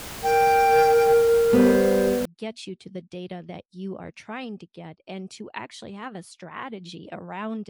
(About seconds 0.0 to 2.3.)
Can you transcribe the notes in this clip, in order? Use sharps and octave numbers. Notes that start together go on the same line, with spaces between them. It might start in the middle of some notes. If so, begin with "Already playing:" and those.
A#4 G5
G3 B3 C5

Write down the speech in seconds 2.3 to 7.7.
get you to the data that you are trying to get and to actually have a strategy around